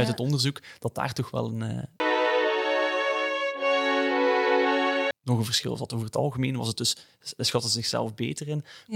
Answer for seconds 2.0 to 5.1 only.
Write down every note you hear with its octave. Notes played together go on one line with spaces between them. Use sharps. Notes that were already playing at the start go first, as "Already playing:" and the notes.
Already playing: D#4 F#4 A4 B4
C#5
C#4 F#4 A4 C#5
B4
C#5